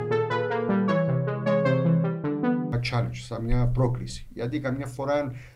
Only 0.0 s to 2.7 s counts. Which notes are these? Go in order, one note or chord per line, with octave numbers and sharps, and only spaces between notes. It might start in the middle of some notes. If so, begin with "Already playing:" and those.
Already playing: A#2 D#3 G#4
A#2 A4
A#2 B4
A#3
G3
E3 C#5
C3
G#3
G#3 C#5
C3 C5
E3
G3
D3
B3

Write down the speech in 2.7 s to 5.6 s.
challenge, σαν μια πρόκληση. Γιατί καμιά φορά